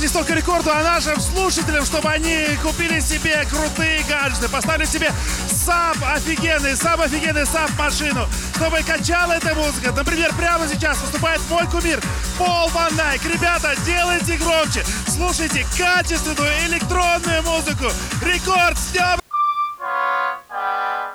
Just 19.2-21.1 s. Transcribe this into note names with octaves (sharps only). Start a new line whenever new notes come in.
D6
B3 F4 C#5
G3 G#3 B3 D5 G5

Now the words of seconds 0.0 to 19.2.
не столько рекорду, а нашим слушателям, чтобы они купили себе крутые гаджеты, поставили себе саб офигенный, саб офигенный, саб в машину, чтобы качала эта музыка. Например, прямо сейчас выступает мой кумир Пол Ван Дайк. Ребята, делайте громче, слушайте качественную электронную музыку. Рекорд с днем